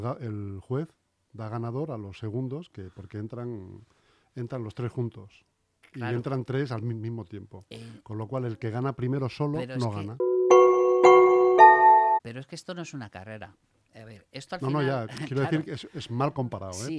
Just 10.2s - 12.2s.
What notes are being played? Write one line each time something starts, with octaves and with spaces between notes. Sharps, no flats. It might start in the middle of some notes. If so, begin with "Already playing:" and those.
Already playing: F#4 B4
F#4 B4 F#5 C#6
F#4 B4 F#5 C#6
A4 E5 A5